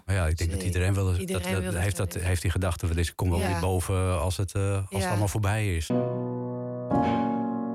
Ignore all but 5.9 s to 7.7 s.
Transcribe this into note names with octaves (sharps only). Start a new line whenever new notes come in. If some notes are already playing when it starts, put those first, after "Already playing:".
Already playing: B2 F#3 B3 F4
A#2 F#3 C#4 F4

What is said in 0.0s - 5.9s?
Maar ja, ik denk dat iedereen wel Iedereen dat, heeft, dat, heeft die gedachte eens. Ik kom wel Ja. weer boven als het, eh, als het allemaal voorbij is.